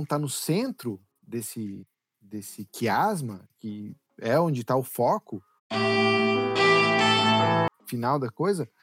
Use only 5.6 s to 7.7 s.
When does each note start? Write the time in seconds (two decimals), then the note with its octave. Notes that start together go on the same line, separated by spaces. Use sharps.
5.71 A2 G4
5.92 A2
6.13 A2
6.35 B3
6.55 E3 G4
6.76 A2
6.97 A2 A4
7.19 A2
7.40 E3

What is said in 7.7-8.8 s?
final da coisa,